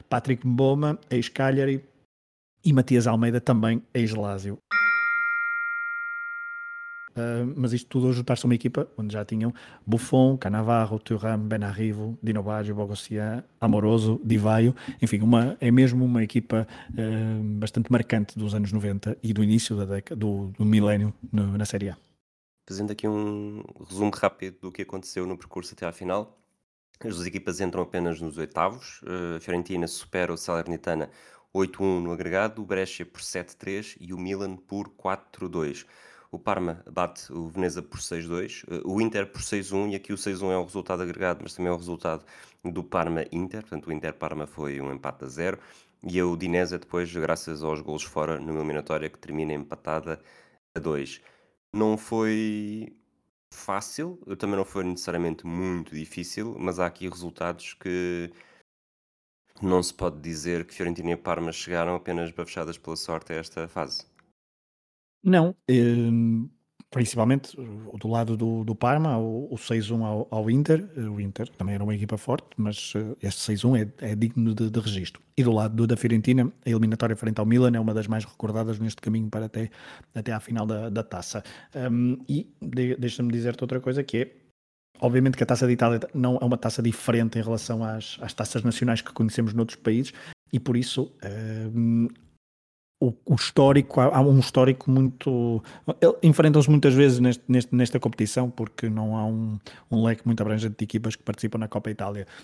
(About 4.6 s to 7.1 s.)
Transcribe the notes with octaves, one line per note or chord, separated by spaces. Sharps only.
D#6 F6 A#6 C7 D7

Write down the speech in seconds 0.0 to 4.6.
Patrick Mboma, ex-Cagliari. E Matias Almeida, também ex-Lásio.